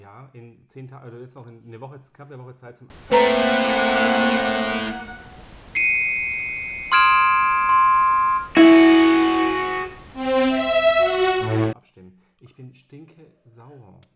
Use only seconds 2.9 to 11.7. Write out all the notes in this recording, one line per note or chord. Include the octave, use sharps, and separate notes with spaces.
A3 A#3 C4 E4 B4 F#5 A#5
C7 C#7 D#7
C6 D#6 F6 G#6 D7 E7
C6
E4 F#4 G#4
C4
E5
F#4
A2